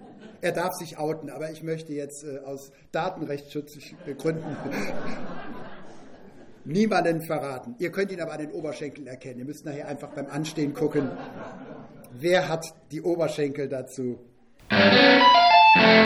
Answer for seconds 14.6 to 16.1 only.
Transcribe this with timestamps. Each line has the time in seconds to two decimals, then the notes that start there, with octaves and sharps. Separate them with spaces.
14.72 G#2 G3
14.92 B3 C#4
15.21 B5
15.34 F5
15.50 A5
15.76 F2 A3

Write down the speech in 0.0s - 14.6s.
Er darf sich outen, aber ich möchte jetzt äh, aus Datenrechtsschutzgründen niemanden verraten. Ihr könnt ihn aber an den Oberschenkeln erkennen. Ihr müsst nachher einfach beim Anstehen gucken, wer hat die Oberschenkel dazu